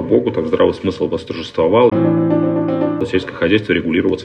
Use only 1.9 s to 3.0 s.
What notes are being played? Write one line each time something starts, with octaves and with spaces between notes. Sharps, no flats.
A2 E3 C4
D4
C4
D4
C4
D4
C4
D4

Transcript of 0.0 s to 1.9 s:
богу, там здравый смысл восторжествовал,